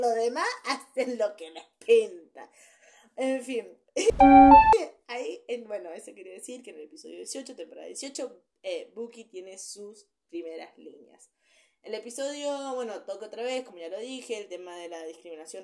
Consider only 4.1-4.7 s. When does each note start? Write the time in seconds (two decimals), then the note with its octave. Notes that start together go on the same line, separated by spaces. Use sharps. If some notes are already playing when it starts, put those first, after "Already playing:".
4.20 C#4 G5
4.51 A5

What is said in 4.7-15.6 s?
ahí, bueno, eso quiere decir que en el episodio 18, temporada 18, eh, Bucky tiene sus primeras líneas. El episodio, bueno, toca otra vez, como ya lo dije, el tema de la discriminación